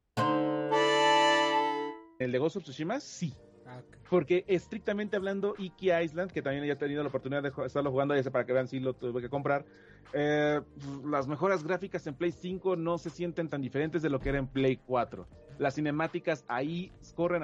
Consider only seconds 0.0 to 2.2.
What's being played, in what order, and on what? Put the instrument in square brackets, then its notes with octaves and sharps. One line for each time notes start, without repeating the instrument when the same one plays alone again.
[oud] D3 D#4 C5
[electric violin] E4 B5 [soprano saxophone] A4 [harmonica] D5 A5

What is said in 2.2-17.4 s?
el de Ghost of Tsushima, sí. Ah, Porque estrictamente hablando, Iki Island, que también ya he tenido la oportunidad de estarlo jugando, ya sé para que vean si lo tuve que comprar, eh, las mejoras gráficas en Play 5 no se sienten tan diferentes de lo que era en Play 4. Las cinemáticas ahí corren